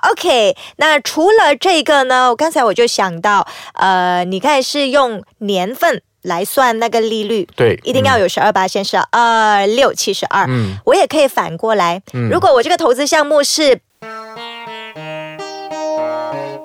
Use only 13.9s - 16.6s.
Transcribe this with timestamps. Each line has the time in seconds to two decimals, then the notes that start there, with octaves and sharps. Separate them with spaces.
14.02 A3
14.36 A#3
14.67 A3
14.96 D#3
15.39 G4
15.71 D#4
15.97 A#2
16.32 C#3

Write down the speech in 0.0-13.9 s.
OK，那除了这个呢，我刚才我就想到，呃，你看是用年份来算那个利率，对，一定要有十二八先是二六七十二。嗯，我也可以反过来，如果我这个投资项目是。